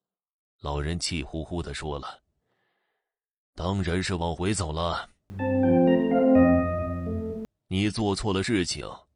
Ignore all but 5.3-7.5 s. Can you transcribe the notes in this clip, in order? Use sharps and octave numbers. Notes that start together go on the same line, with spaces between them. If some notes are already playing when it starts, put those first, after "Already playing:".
Already playing: G2
C4 A5
F3 G5
A3 A#5
C4 F5
F2 D#5
F2
F2
A3